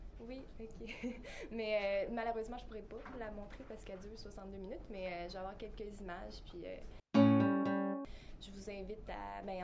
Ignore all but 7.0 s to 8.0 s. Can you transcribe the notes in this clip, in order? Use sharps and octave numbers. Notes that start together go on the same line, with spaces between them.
A2 C#4
G3
G3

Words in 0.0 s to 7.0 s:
Oui, ok. mais malheureusement, je pourrais pas la montrer parce qu'elle dure 62 minutes, mais je vais avoir quelques images, puis